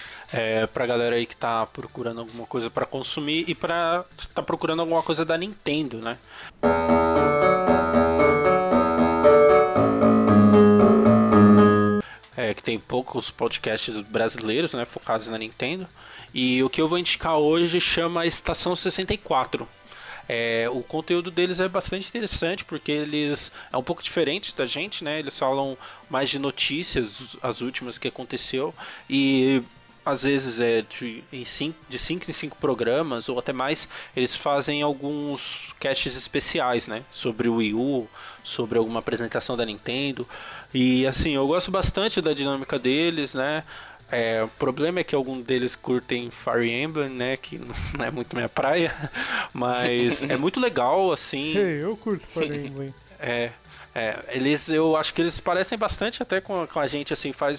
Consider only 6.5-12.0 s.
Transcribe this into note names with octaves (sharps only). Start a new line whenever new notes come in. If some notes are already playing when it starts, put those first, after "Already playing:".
E2
E2
D3
F#3
E2
E2
D3
F#3
E2
E2
D3
F#3
A1
A1
G#2
G#3
A1
A1
G#2
G#3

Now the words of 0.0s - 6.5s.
é, pra galera aí que tá procurando alguma coisa para consumir e pra tá procurando alguma coisa da Nintendo, né?